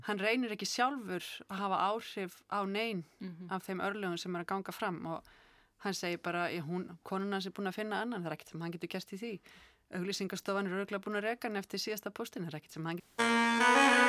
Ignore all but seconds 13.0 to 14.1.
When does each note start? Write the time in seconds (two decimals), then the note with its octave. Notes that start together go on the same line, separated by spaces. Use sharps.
13.19 A#3
13.60 B3
13.75 C#4
13.88 B3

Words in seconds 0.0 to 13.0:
hann reynir ekki sjálfur að hafa áhrif á neyn mm -hmm. af þeim örlögum sem er að ganga fram og hann segir bara, hún, konun hans er búin að finna annan, það er ekkert sem hann getur gert í því. Auglýsingastofan er örgulega búin að reka hann eftir síðasta postin, það er ekkert sem hann